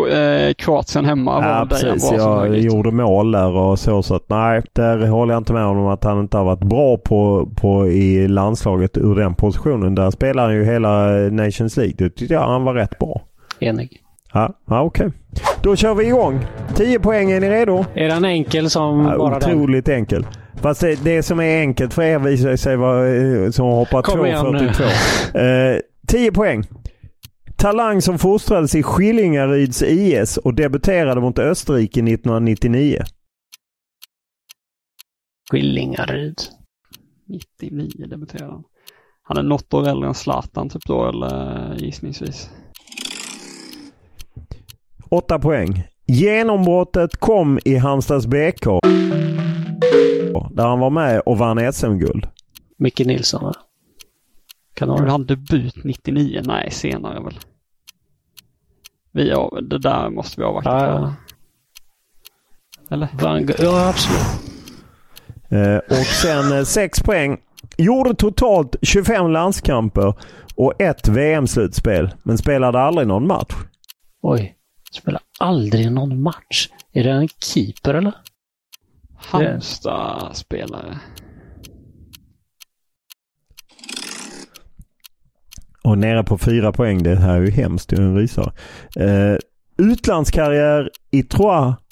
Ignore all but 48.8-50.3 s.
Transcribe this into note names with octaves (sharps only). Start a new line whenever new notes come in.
F#3 E4 F#4
D#3
E3
G#3
B4
C#4 G#4 A#4
F3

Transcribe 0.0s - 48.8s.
Eh, Kroatien hemma var Ja, precis. bra Jag gjorde mål där och så. Så att nej, där håller jag inte med om att han inte har varit bra på, på i landslaget ur den positionen. Där spelar han ju hela Nations League. Det tyckte jag han var rätt bra. Enig. Ja, ja okej. Då kör vi igång. 10 poäng, är ni redo? Är han enkel som Ja, bara den? otroligt enkel. Fast det, det som är enkelt för er visar sig vara eh, som nu. 2,42. Eh, 10 poäng. Talang som fostrades i Skillingaryds IS och debuterade mot Österrike 1999. Skillingaryd. 99 debuterade han. Han är något år äldre än Zlatan typ då eller gissningsvis. 8 poäng. Genombrottet kom i Halmstads BK